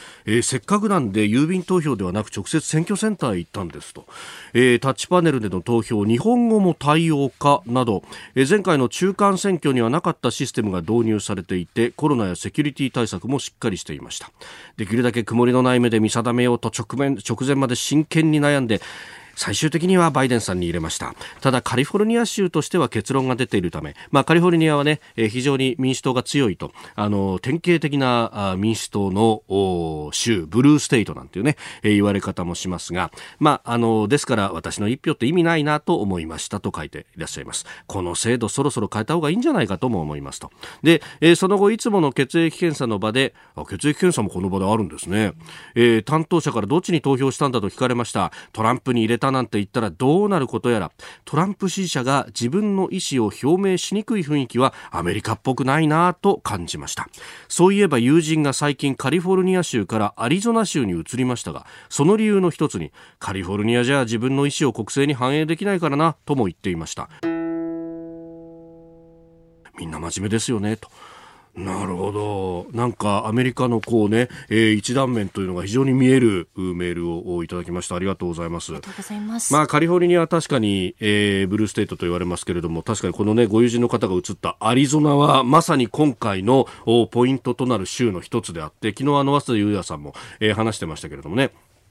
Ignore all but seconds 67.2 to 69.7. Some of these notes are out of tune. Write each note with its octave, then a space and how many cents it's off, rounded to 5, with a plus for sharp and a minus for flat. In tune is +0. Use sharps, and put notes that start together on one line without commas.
E3 +5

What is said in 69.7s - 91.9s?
みんな真面目ですよねと。なるほど。なんかアメリカのこうね、えー、一段面というのが非常に見えるメールをいただきました。ありがとうございます。ありがとうございます。まあカリフォルニアは確かに、えー、ブルーステートと言われますけれども、確かにこのね、ご友人の方が映ったアリゾナはまさに今回のポイントとなる州の一つであって、昨日あの早稲田優也さんも、えー、話してましたけれどもね。